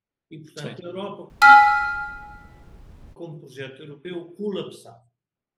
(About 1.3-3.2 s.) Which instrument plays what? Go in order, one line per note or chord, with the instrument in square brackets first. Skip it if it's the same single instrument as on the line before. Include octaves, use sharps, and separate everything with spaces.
[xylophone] G#5 E6 F6 B6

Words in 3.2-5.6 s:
como projeto europeu, colapsava